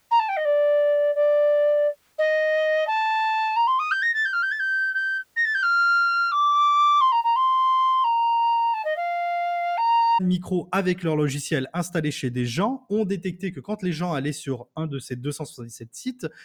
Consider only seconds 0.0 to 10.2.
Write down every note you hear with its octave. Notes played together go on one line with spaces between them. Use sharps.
A#5
A5
G5
D#5
D5
D5
D#5
A5
A#5
C6
D#6
G6
A#6
A6
G6
F6
G6
A6
G6
G6
A#6
A6
G6
F6
D6
C6
A#5
A#5
C6
A#5
A5
D#5
F5
A#5